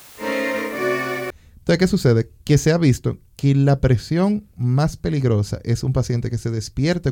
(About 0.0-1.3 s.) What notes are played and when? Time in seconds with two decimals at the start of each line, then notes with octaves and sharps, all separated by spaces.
0.20 A3 C#4 D#4 A#4 C5
0.71 C3 F#4 D5